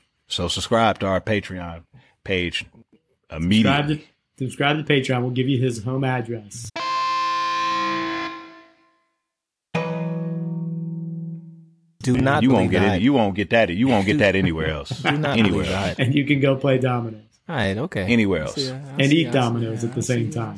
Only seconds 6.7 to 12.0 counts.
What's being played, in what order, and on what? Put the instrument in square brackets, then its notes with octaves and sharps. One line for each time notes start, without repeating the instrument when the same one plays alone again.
[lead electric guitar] E4 C5
[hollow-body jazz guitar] E3 F#3 B4 D#5